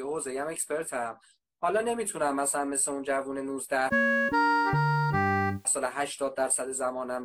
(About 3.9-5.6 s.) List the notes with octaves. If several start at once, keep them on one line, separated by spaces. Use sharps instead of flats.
A#3 C#5
D4 A#4
G4
D3 A#4
G2 G4